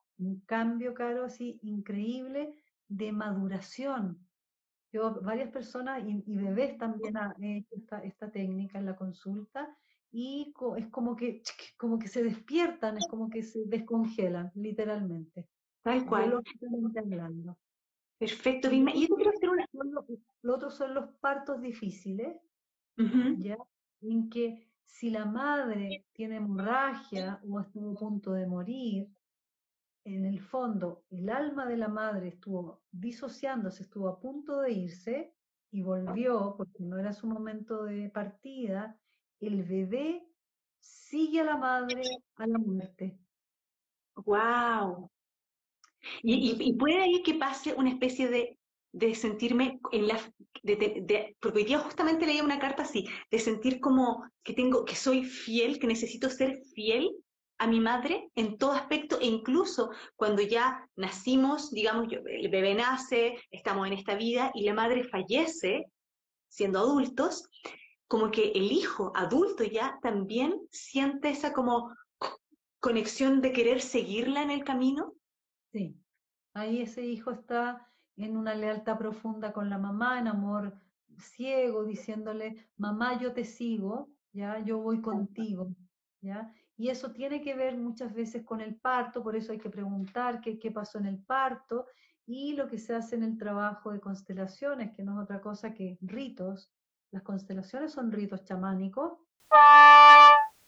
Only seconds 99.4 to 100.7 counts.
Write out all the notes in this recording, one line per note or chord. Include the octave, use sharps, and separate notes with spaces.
D5 A5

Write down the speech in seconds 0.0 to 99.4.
un cambio, caro, así increíble de maduración. Yo, varias personas y, bebés también han hecho esta, esta técnica en la consulta y es como que, como que se despiertan, es como que se descongelan, literalmente. Tal cual. Perfecto, Vilma. Y yo quiero hacer una... Lo otro son los partos difíciles, ¿ya? En que si la madre tiene hemorragia o estuvo a punto de morir, en el fondo el alma de la madre estuvo disociándose, estuvo a punto de irse y volvió porque no era su momento de partida el bebé sigue a la madre a la muerte. ¡Wow! Y, puede ahí que pase una especie de de sentirme en la, porque hoy día justamente leía una carta así, de sentir como que tengo, que soy fiel, que necesito ser fiel a mi madre en todo aspecto e incluso cuando ya nacimos, digamos, el bebé nace, estamos en esta vida y la madre fallece siendo adultos, como que el hijo adulto ya también siente esa como conexión de querer seguirla en el camino. Sí, ahí ese hijo está en una lealtad profunda con la mamá, en amor ciego, diciéndole, mamá, yo te sigo, ya, yo voy contigo, ya. Y eso tiene que ver muchas veces con el parto, por eso hay que preguntar qué, qué pasó en el parto y lo que se hace en el trabajo de constelaciones, que no es otra cosa que ritos. Las constelaciones son ritos chamánicos